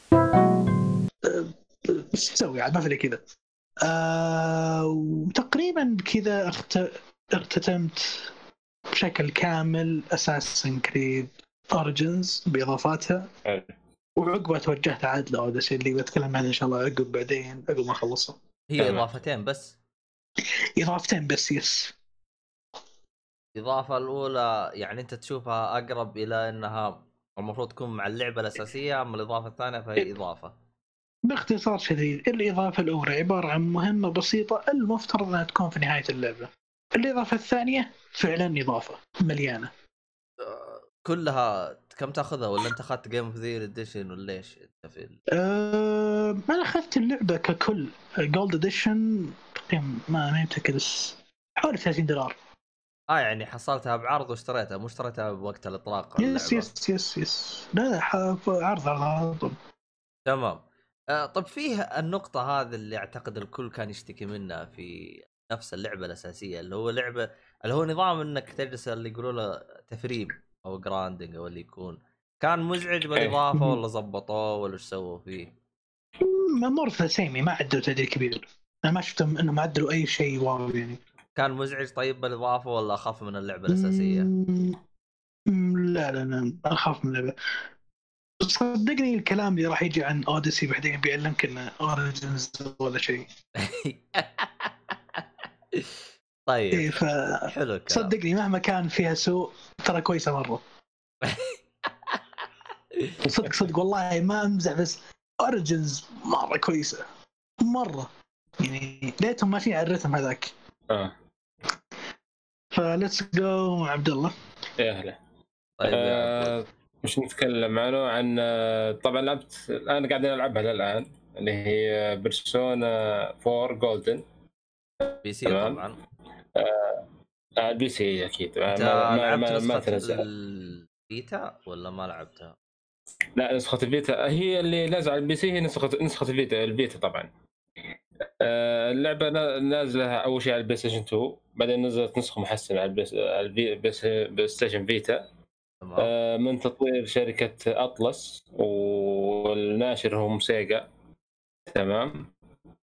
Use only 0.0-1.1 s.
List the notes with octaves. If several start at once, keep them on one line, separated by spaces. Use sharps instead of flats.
G2 C3 A3 E4 C5
B2 F#3 G#3 A3 F#4 D#5 F#5
A2 D3 C5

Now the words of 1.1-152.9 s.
آه، بس تسوي عاد ما في كذا. آه وتقريبا بكذا اخت... اختتمت بشكل كامل Assassin's Creed Origins بإضافاتها. وعقبها توجهت عاد ل Odyssey اللي بتكلم عنه إن شاء الله عقب بعدين عقب ما أخلصها. هي. إضافتين بس. اضافتين بس yes الاضافه الأولى يعني أنت تشوفها أقرب إلى أنها المفروض تكون مع اللعبة الأساسية أما الإضافة الثانية فهي إضافة. باختصار شديد الإضافة الأولى عبارة عن مهمة بسيطة المفترض أنها تكون في نهاية اللعبة. الإضافة الثانية فعلا إضافة مليانة. كلها كم تاخذها ولا انت أخذت game of the edition ولا إيش؟ أنت في. أه أنا أخذت اللعبة ككل. gold edition تقريبا ما ما متأكد بس حوالي 30 دولار. آه يعني حصلتها بعرض واشتريتها مو اشتريتها بوقت الإطلاق yes. yes yes yes لا لا عرض على طول تمام. آه طب فيه النقطة هذه اللي أعتقد الكل كان يشتكي منها في نفس اللعبة الأساسية اللي هو لعبة اللي هو نظام إنك تجلس اللي يقولوا له تثريب أو grinding أو اللي يكون. كان مزعج بالإضافة ولا زبطوه ولا إيش سووا فيه؟ more ما عدلوا تعديل كبير. أنا ما شفت انهم عدلوا أي شيء wow يعني. كان مزعج طيب بالإضافة ولا اخف من؟ مم، مم، لا لا لا أخاف من اللعبة. صدقني الكلام اللي راح يجي عن اوديسي بعدين بيعلمك إنه اوريجنز ولا شيء. طيب إيه ف حلو الكلام. صدقني مهما كان فيها سوء ترى كويسة مرة. صدق صدق والله ما أمزح بس اوريجنز مرة كويسة. مرة. يعني ليتهم ماشيين على الرتم هذاك. آه. ف let's go عبد الله يا أهلا. طيب يا آه،. مش نتكلم عنه؟ عن آه، طبعا لعبت الان قاعدين ألعبها للآن اللي هي بيرسونا 4 جولدن PC. طبعا. على ال PC أكيد. ما ما ما, لعبت ما, الفيتا ولا ما لعبتها؟ لا نسخة الفيتا هي اللي نازلة على ال PC هي نسخة نسخة الفيتا الفيتا طبعا. آه، اللعبة نا- نازلة أول شيء على البلاي ستيشن 2 بعدين نزلت نسخة محسنة على البلاي ستيشن فيتا. تمام. آه، من تطوير شركة أطلس والناشر هم سيجا. تمام؟